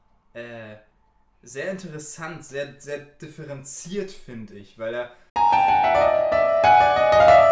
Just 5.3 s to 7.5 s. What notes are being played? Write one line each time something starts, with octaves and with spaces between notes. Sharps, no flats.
G#5 A#5
G5 A5
F#5 G#5
E5 F#5
D5
D#5
D5 E5
F#5 G#5
D5
D#5
D#5
F5
D5 E5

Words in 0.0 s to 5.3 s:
äh, sehr interessant, sehr, sehr differenziert, finde ich, weil er,